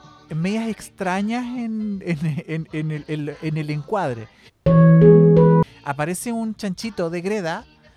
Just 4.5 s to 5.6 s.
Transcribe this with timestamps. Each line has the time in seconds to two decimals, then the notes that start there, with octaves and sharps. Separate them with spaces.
4.66 E3 C#5
5.01 G#3 B3 G#4
5.37 E3 B4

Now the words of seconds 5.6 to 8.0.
Aparece un chanchito de greda